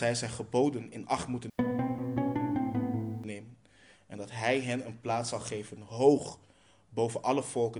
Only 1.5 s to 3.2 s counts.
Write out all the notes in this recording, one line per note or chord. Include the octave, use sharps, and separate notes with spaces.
B2 B3
B2 C4
B2
B2 C#4
A2 D4
A2 C4
A2 B3
A2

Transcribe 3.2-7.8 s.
nemen. En dat hij hen een plaats zal geven, hoog boven alle volken